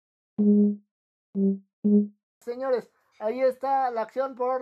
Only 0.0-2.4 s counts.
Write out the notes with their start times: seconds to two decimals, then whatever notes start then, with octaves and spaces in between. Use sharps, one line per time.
0.38 G#3
1.36 G3
1.84 G#3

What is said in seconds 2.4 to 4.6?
señores, Ahí está la acción por